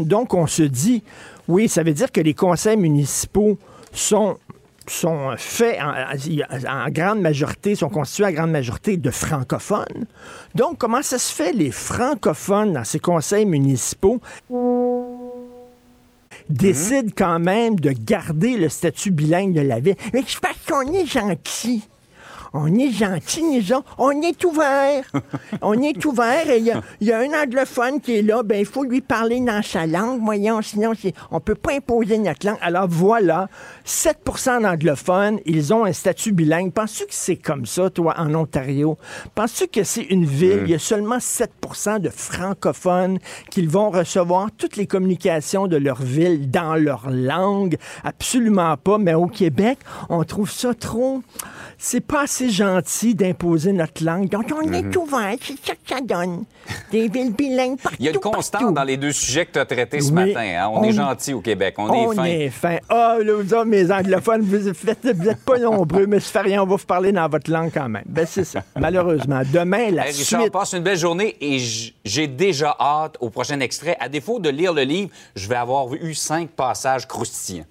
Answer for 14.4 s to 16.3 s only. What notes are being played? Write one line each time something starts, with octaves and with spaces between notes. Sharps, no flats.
B3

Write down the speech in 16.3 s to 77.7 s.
décident quand même de garder le statut bilingue de la ville? Mais c'est parce qu'on est gentil. On est gentil, nous autres. On est ouvert. On est ouvert et il y a, il y a un anglophone qui est là. Ben, il faut lui parler dans sa langue, voyons. Sinon, on peut pas imposer notre langue. Alors voilà, 7% d'anglophones, ils ont un statut bilingue. Penses-tu que c'est comme ça, toi, en Ontario? Penses-tu que c'est une ville, il y a seulement 7% de francophones qu'ils vont recevoir toutes les communications de leur ville dans leur langue? Absolument pas. Mais au Québec, on trouve ça trop c'est pas assez gentil d'imposer notre langue. Donc, on est Mhm. ouvert, c'est ça que ça donne. Des villes bilingues partout, Il y a une constante dans les deux sujets que tu as traités ce Oui. matin. hein. On, On- est gentil au Québec. On, On est fin. est fin. Ah, là, vous autres, mes anglophones, vous n'êtes pas nombreux, mais fait rien, on va vous parler dans votre langue quand même. Ben, c'est ça, malheureusement. Demain, la Hey, Richard, suite. passe une belle journée et j'ai déjà hâte au prochain extrait. À défaut de lire le livre, je vais avoir eu cinq passages croustillants.